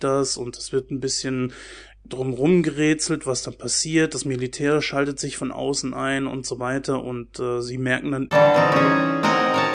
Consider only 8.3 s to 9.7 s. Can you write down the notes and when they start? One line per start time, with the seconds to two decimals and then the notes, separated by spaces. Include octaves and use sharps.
8.31 D3 E3 G3 A4
8.54 E3 C4 D#4
8.72 C#4 G#4
9.23 C4 D#4 A#4 D#5 F#5 G#5
9.54 A#4 C#5 A5